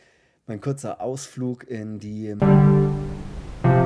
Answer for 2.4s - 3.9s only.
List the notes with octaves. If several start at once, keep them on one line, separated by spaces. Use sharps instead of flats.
D3 G3
C3 F3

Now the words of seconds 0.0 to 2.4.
mein kurzer Ausflug in die